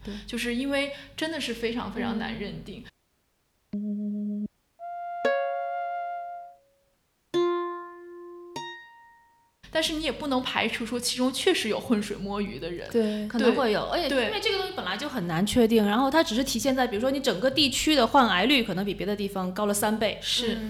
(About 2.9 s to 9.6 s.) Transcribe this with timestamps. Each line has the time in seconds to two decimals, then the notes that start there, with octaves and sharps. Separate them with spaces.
3.73 G#3
4.82 F5
5.25 C#5
7.34 F4
8.56 A#5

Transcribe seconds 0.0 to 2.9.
就是因为真的是非常非常难认定。